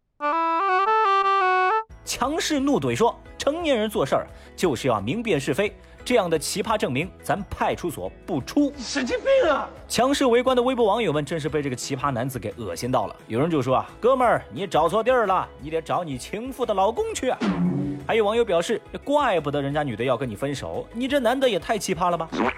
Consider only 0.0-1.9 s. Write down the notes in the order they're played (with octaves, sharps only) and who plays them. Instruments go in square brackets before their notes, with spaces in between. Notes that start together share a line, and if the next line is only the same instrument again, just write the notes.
[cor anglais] D4
E4
G4
F#4
G4
A4
G4
G4
F#4
A4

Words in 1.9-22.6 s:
强势怒怼说：“成年人做事儿就是要明辨是非。”这样的奇葩证明，咱派出所不出。神经病啊！强势围观的微博网友们真是被这个奇葩男子给恶心到了。有人就说啊，哥们儿，你找错地儿了，你得找你情妇的老公去。还有网友表示，怪不得人家女的要跟你分手，你这男的也太奇葩了吧？